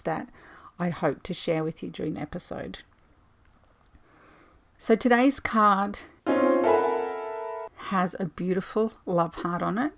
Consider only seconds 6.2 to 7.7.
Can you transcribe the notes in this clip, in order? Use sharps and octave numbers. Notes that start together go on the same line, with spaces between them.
C4 C#4 D#4 F4
A4 A#4 E5 F#5 G#5 B5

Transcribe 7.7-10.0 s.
has a beautiful love heart on it.